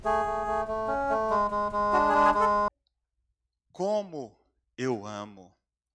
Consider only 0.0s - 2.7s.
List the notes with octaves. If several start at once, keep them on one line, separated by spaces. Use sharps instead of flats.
A3 G#4
A3
A3
A3
C#4
A3
G#3
G#3
G#3
D4 F#4
G#4
G#3
G#4
G#3
A4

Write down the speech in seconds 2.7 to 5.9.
como eu amo